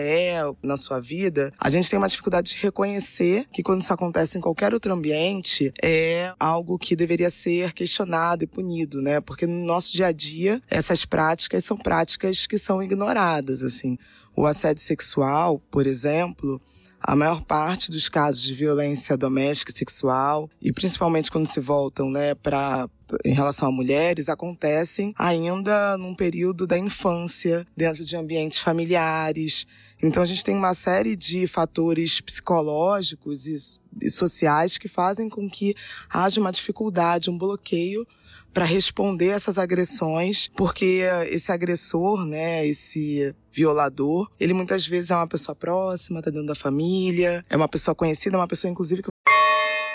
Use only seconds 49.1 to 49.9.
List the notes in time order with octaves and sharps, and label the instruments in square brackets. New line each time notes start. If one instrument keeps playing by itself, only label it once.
[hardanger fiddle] A4 D#5 [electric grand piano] C#6 C7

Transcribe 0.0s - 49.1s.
é na sua vida, a gente tem uma dificuldade de reconhecer que quando isso acontece em qualquer outro ambiente, é algo que deveria ser questionado e punido, né? Porque no nosso dia a dia, essas práticas são práticas que são ignoradas, assim. O assédio sexual, por exemplo, a maior parte dos casos de violência doméstica e sexual, e principalmente quando se voltam, né, para em relação a mulheres acontecem ainda num período da infância, dentro de ambientes familiares. Então a gente tem uma série de fatores psicológicos e, e sociais que fazem com que haja uma dificuldade, um bloqueio para responder essas agressões, porque esse agressor, né, esse violador, ele muitas vezes é uma pessoa próxima, tá dentro da família, é uma pessoa conhecida, é uma pessoa inclusive que